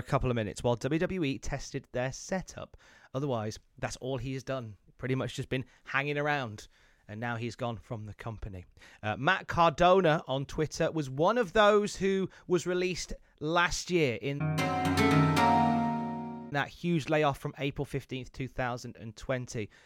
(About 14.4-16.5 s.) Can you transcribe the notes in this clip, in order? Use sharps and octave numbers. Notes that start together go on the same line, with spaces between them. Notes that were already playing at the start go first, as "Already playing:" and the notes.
Already playing: F#2 D#3
F#3 C4 C5
F#2
A3 A4
D#3
F#3 A#3 A#4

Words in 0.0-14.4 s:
a couple of minutes while WWE tested their setup. Otherwise, that's all he has done pretty much just been hanging around. And now he's gone from the company. Uh, Matt Cardona on Twitter was one of those who was released last year in